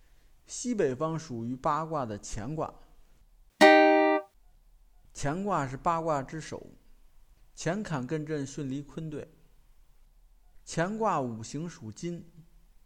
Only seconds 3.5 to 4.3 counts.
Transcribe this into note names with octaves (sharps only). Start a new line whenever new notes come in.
D#4 G4